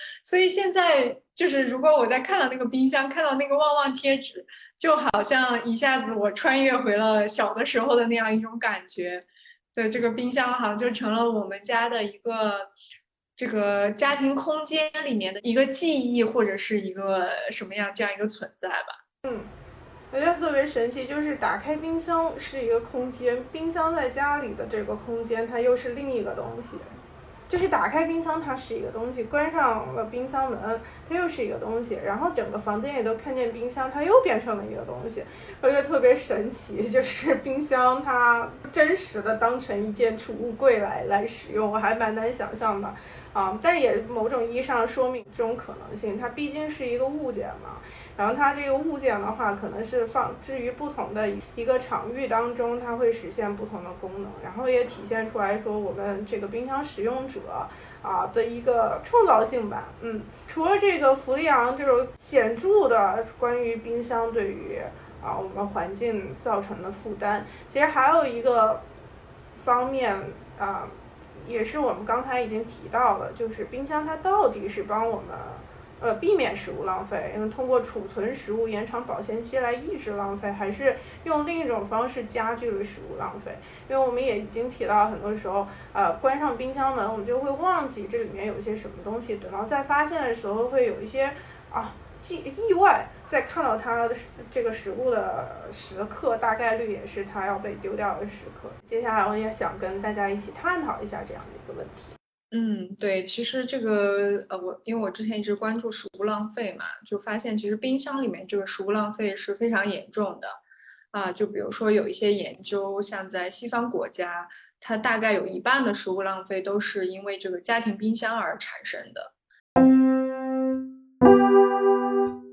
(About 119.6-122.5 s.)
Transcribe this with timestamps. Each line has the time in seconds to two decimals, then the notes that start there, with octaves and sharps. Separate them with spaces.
119.76 C4
121.21 B3 G4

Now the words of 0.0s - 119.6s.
所以现在就是，如果我在看到那个冰箱，看到那个旺旺贴纸，就好像一下子我穿越回了小的时候的那样一种感觉。对，这个冰箱好像就成了我们家的一个这个家庭空间里面的一个记忆，或者是一个什么样这样一个存在吧。嗯。我觉得特别神奇，就是打开冰箱是一个空间，冰箱在家里的这个空间，它又是另一个东西。就是打开冰箱，它是一个东西；关上了冰箱门，它又是一个东西。然后整个房间也都看见冰箱，它又变成了一个东西。我觉得特别神奇， 就是冰箱它真实的当成一件储物柜来来使用，我还蛮难想象的。啊，但也某种意义上说明这种可能性，它毕竟是一个物件嘛。然后它这个物件的话，可能是放置于不同的一个场域当中，它会实现不同的功能。然后也体现出来说，我们这个冰箱使用者啊的一个创造性吧。嗯，除了这个氟利昂这种显著的关于冰箱对于啊我们环境造成的负担，其实还有一个方面啊。也是我们刚才已经提到了，就是冰箱它到底是帮我们，呃，避免食物浪费，因为通过储存食物延长保鲜期来抑制浪费，还是用另一种方式加剧了食物浪费？因为我们也已经提到，很多时候，呃，关上冰箱门，我们就会忘记这里面有些什么东西，等到再发现的时候，会有一些啊，意意外。在看到它的这个食物的时刻，大概率也是它要被丢掉的时刻。接下来我也想跟大家一起探讨一下这样的一个问题。嗯，对，其实这个呃，我因为我之前一直关注食物浪费嘛，就发现其实冰箱里面这个食物浪费是非常严重的啊。就比如说有一些研究，像在西方国家，它大概有一半的食物浪费都是因为这个家庭冰箱而产生的。